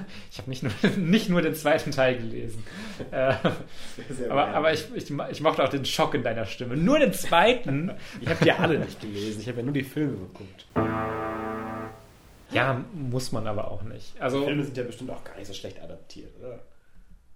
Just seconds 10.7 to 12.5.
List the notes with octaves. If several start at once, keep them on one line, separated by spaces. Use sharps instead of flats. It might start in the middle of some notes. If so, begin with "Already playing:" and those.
E2 A2